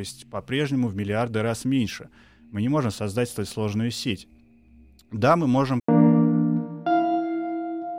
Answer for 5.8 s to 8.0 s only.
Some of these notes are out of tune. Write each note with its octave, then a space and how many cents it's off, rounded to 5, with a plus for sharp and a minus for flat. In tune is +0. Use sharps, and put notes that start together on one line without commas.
E3 +0 A#3 +0 D4 +0
E4 +0 F5 +0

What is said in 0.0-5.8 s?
есть по-прежнему в миллиарды раз меньше— мы не можем создать столь сложную сеть. Да, мы можем,